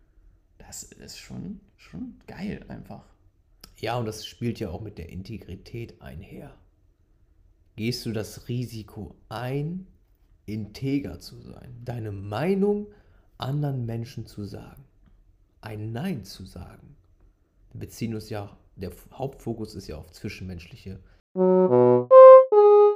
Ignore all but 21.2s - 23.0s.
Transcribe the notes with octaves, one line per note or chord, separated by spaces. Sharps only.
F#3
B2
C5
G#4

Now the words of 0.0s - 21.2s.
Das ist schon, schon geil einfach. Ja, und das spielt ja auch mit der Integrität einher. Gehst du das Risiko ein, integer zu sein, deine Meinung anderen Menschen zu sagen, ein Nein zu sagen? Wir beziehen uns ja, der Hauptfokus ist ja auf zwischenmenschliche